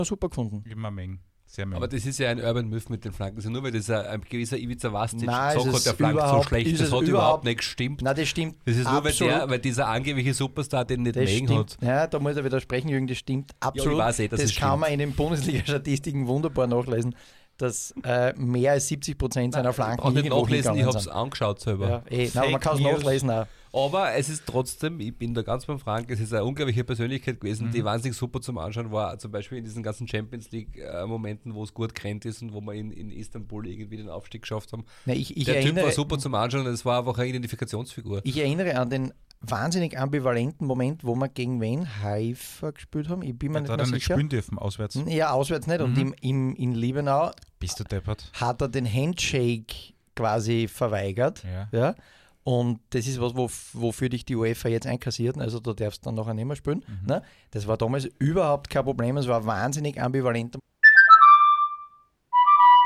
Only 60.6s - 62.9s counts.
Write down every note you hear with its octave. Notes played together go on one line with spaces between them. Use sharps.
A6
G6
E6
D6
B5
D6
B5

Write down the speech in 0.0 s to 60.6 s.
super gefunden. Immer Meng. Aber das ist ja ein Urban Myth mit den Flanken. Also nur weil das ein, ein gewisser Ivica Vastic Nein, gesagt es hat, der ist flankt so schlecht, ist das hat überhaupt- überhaupt nicht gestimmt. Nein, das stimmt. Das ist nur, weil, der, weil dieser angebliche Superstar den nicht Das stimmt. hat. Ja, da muss er widersprechen, Jürgen, das stimmt absolut. ich weiß eh, das es kann stimmt. man in den Bundesliga-Statistiken wunderbar nachlesen, dass äh, mehr als 70 Prozent seiner Flanken nicht nachlesen, ich habe es angeschaut selber. Ja, eh, nein, aber man kann es nachlesen auch. Aber es ist trotzdem, ich bin da ganz beim Frank, es ist eine unglaubliche Persönlichkeit gewesen, die wahnsinnig super zum Anschauen war. Zum Beispiel in diesen ganzen Champions League-Momenten, wo es gut gerannt ist und wo wir in, in Istanbul irgendwie den Aufstieg geschafft haben. Na, ich, ich, Der Typ erinnere, war super zum Anschauen und es war einfach eine Identifikationsfigur. ich erinnere an den wahnsinnig ambivalenten Moment, wo wir gegen wen Haifa gespielt haben. Ich bin mir Da nicht hat mehr er nicht sicher. spielen dürfen, auswärts. Ja, auswärts nicht. Und im, im, in Liebenau Bist du deppert? hat er den Handshake quasi verweigert. Ja. Ja. Und das ist was, wo, wofür dich die UEFA jetzt einkassiert. Also da darfst du dann nachher nicht mehr spielen. Ne? Das war damals überhaupt kein Problem. Es war ein wahnsinnig ambivalenter